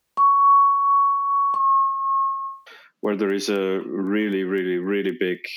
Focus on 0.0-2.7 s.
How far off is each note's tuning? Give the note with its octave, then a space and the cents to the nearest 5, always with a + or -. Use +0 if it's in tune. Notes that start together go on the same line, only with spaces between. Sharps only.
C#6 +10
C#6 -35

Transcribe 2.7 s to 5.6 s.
where there is a really, really, really big